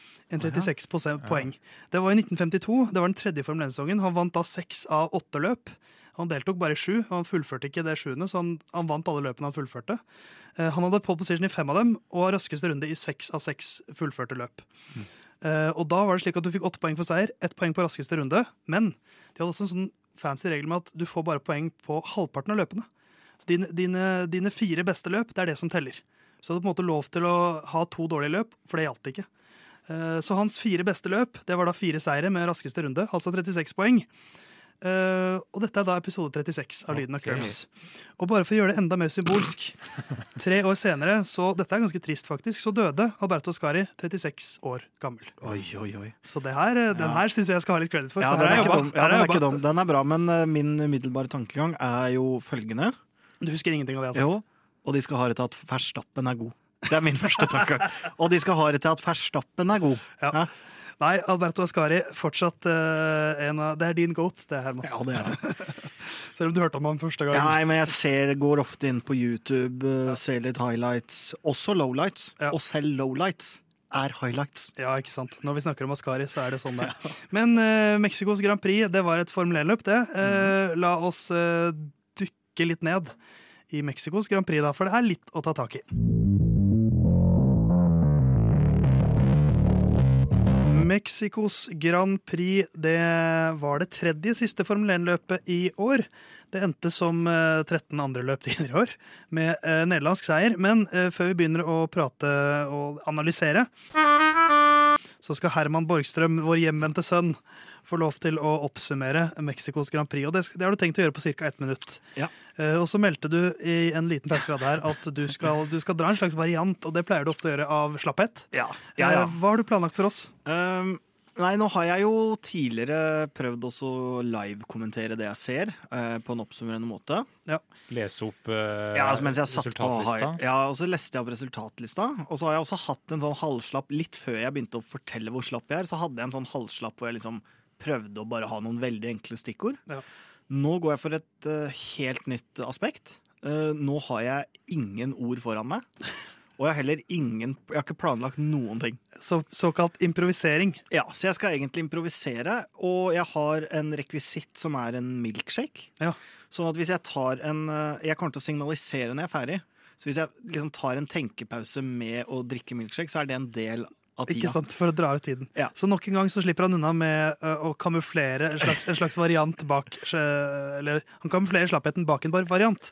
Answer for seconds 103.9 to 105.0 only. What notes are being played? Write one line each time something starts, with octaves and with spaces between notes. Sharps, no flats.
D#4
D4
D#4
E4
D4